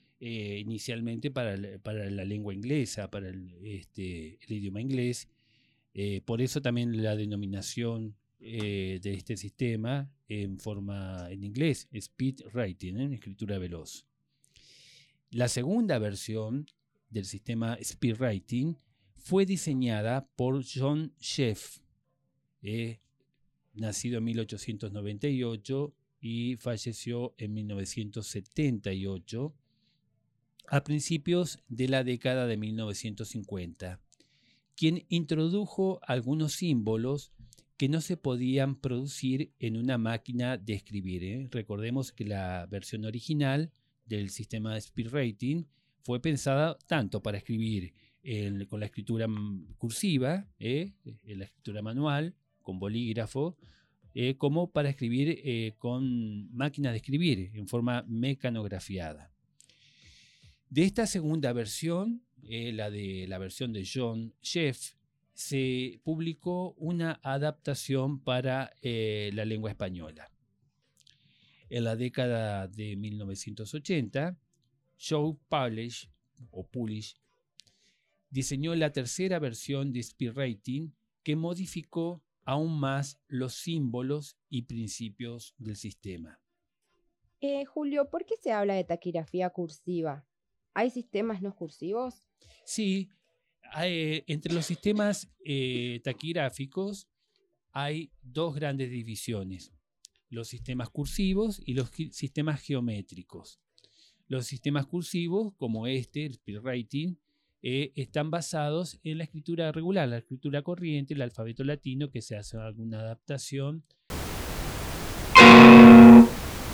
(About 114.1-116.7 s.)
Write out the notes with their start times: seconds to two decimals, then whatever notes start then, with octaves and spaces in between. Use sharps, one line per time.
115.37 A#3 F#4 A#4 B4 C6